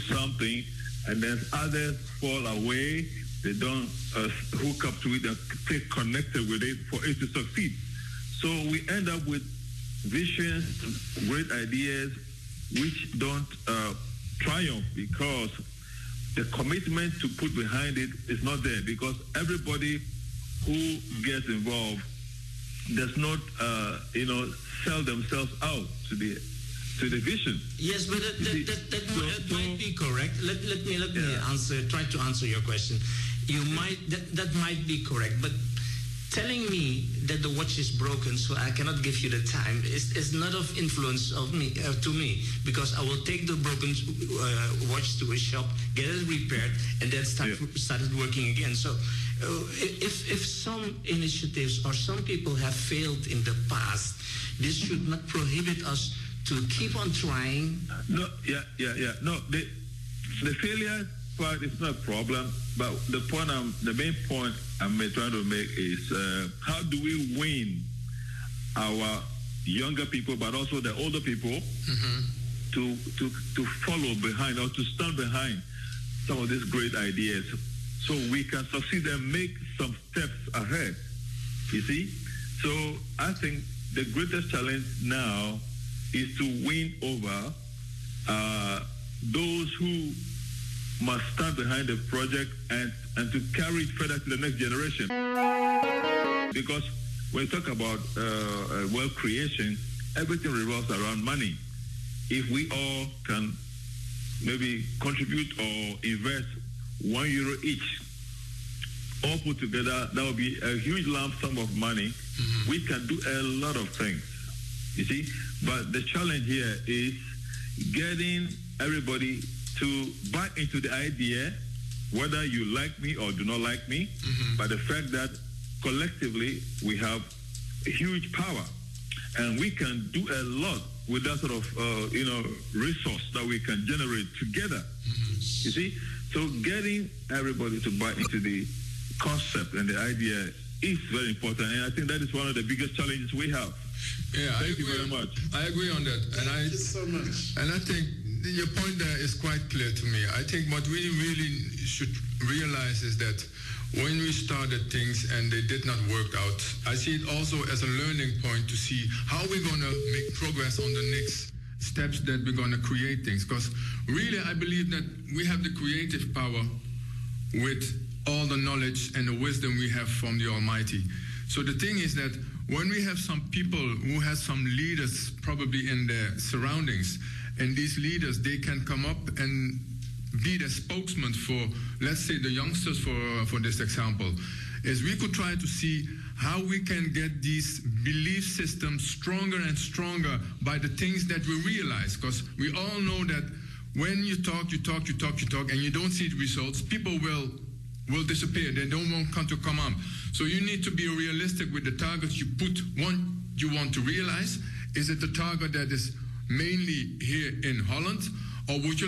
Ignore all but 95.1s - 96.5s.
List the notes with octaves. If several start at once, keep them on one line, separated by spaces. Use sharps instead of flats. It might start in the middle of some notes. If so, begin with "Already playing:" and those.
Already playing: B3
F#5
G#5
C#4 A#4
B4
A#4
D#4
C#4 G#4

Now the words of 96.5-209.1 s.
Because when you talk about uh, uh, wealth creation, everything revolves around money. If we all can maybe contribute or invest one euro each, all put together, that would be a huge lump sum of money. We can do a lot of things, you see. But the challenge here is getting everybody to buy into the idea, whether you like me or do not like me, but the fact that collectively we have a huge power and we can do a lot with that sort of uh, you know resource that we can generate together. You see, so getting everybody to buy into the concept and the idea is very important, and I think that is one of the biggest challenges we have. Yeah, I Thank you very much. I agree on that, and I so much. and I think your point there is quite clear to me. I think what we really should realize is that when we started things and they did not work out, I see it also as a learning point to see how we're going to make progress on the next steps that we're going to create things. Because really, I believe that we have the creative power with all the knowledge and the wisdom we have from the Almighty. So the thing is that when we have some people who have some leaders probably in their surroundings, and these leaders they can come up and be the spokesman for, let's say, the youngsters for for this example, is we could try to see how we can get these belief systems stronger and stronger by the things that we realize, because we all know that when you talk, you talk, you talk, you talk, and you don't see the results, people will will disappear. They don't want come to come up. So you need to be realistic with the targets you put. One you want to realize is it the target that is mainly here in Holland, or would you